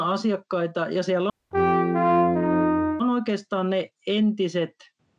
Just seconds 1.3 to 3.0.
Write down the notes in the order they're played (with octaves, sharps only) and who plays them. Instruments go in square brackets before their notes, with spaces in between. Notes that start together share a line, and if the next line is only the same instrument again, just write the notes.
[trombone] F2 [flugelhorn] G4
[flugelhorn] F4
D#4